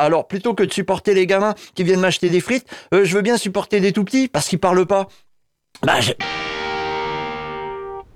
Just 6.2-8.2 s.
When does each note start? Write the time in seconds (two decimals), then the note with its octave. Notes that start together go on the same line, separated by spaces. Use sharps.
6.21 G4 A#4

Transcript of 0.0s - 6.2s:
Alors plutôt que de supporter les gamins qui viennent m'acheter des frites, euh, je veux bien supporter des tout petits parce qu'ils parlent pas. Bah,